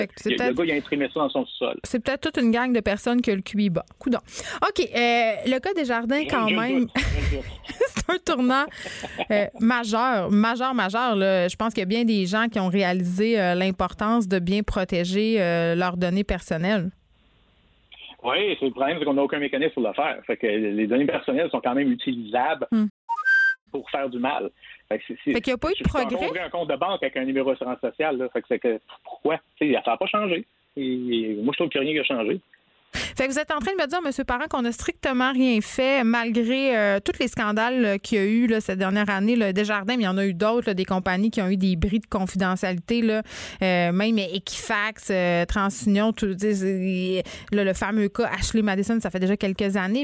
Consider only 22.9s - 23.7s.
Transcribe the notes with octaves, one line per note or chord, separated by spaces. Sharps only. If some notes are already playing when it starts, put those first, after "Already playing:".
A#5
D#6
G6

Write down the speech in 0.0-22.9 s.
C'est Le, gars, il a imprimé ça dans son sol. C'est peut-être toute une gang de personnes que le QI bat. Coudon. OK. euh, le cas des jardins, quand Je- même, c'est un tournant euh, majeur, majeur, majeur. là. Je pense qu'il y a bien des gens qui ont réalisé euh, l'importance de bien protéger leurs données personnelles. Oui, c'est le problème, c'est qu'on n'a aucun mécanisme pour le faire. Fait que les données personnelles sont quand même utilisables Hmm.